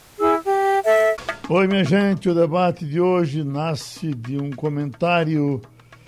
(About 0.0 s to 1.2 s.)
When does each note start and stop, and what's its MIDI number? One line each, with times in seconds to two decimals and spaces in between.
0.19 0.35 64
0.19 0.35 68
0.19 0.35 88
0.45 0.79 67
0.85 1.10 69
0.85 1.10 76